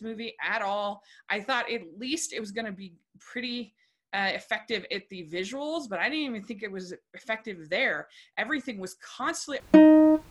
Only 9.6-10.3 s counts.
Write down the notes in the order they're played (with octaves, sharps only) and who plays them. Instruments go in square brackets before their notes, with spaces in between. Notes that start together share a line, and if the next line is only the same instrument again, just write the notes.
[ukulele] D#4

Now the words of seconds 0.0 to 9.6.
movie at all. I thought at least it was going to be pretty uh, effective at the visuals, but I didn't even think it was effective there. Everything was constantly